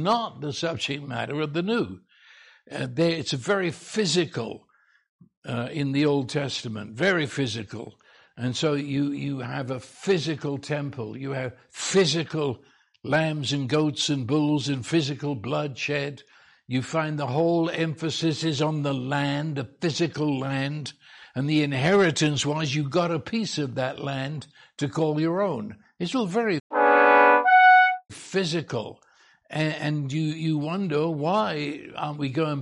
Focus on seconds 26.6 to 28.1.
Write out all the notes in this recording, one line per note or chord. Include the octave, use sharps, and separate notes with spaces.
B3 C#4 D4 G#4 B4
F#5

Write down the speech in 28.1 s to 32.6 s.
physical. And, you, you wonder why aren't we going